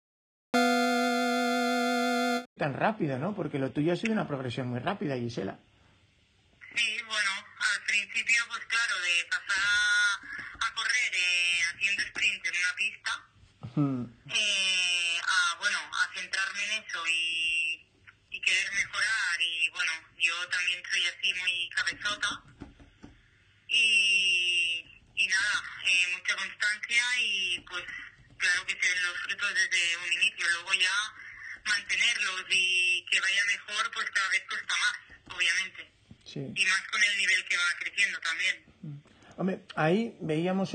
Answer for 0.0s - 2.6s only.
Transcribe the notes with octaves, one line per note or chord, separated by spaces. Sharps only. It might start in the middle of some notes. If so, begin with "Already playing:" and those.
B3 F5